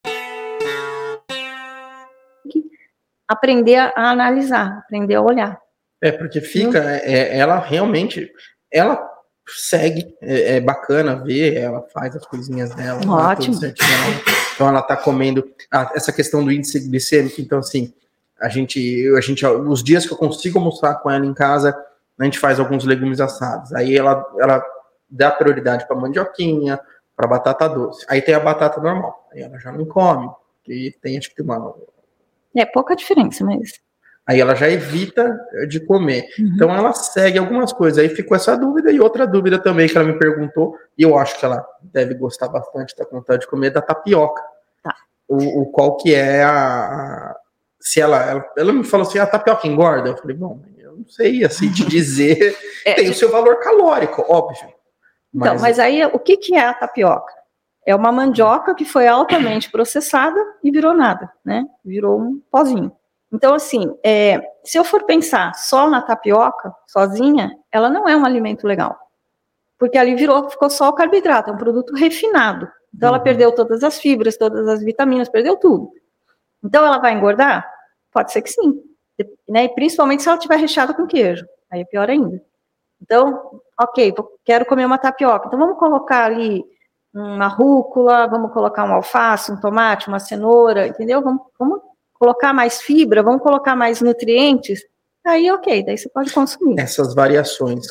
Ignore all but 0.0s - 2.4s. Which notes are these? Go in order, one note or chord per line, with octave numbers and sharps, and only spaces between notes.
B3 A4
C#3 A4
C4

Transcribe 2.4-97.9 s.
que aprender a analisar, aprender a olhar. É, porque fica, hum. é, ela realmente, ela segue, é, é, bacana ver, ela faz as coisinhas dela. Ótimo. então ela tá comendo, ah, essa questão do índice glicêmico, então assim, a gente, a gente, os dias que eu consigo almoçar com ela em casa, a gente faz alguns legumes assados. Aí ela, ela dá prioridade para mandioquinha, para batata doce. Aí tem a batata normal. Aí ela já não come, e tem acho que uma é pouca diferença, mas Aí ela já evita de comer. Uhum. Então ela segue algumas coisas. Aí ficou essa dúvida e outra dúvida também que ela me perguntou, e eu acho que ela deve gostar bastante, tá com vontade de comer, da tapioca. Tá. O, o qual que é a. Se ela, ela, ela me falou assim, a tapioca engorda? Eu falei, bom, eu não sei assim te dizer. é, tem o seu valor calórico, óbvio. Mas... Então, mas aí o que, que é a tapioca? É uma mandioca que foi altamente processada e virou nada, né? Virou um pozinho. Então, assim, é, se eu for pensar só na tapioca, sozinha, ela não é um alimento legal. Porque ali virou, ficou só o carboidrato, é um produto refinado. Então, uhum. ela perdeu todas as fibras, todas as vitaminas, perdeu tudo. Então, ela vai engordar? Pode ser que sim. Né? E principalmente se ela tiver recheada com queijo. Aí é pior ainda. Então, ok, quero comer uma tapioca. Então, vamos colocar ali uma rúcula, vamos colocar um alface, um tomate, uma cenoura, entendeu? Vamos, vamos colocar mais fibra, vamos colocar mais nutrientes, aí ok, daí você pode consumir. Essas variações,